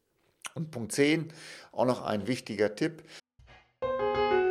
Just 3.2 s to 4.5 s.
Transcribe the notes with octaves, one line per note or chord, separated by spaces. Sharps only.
C5
G#4
G#4
F#4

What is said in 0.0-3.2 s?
Und Punkt 10, auch noch ein wichtiger Tipp,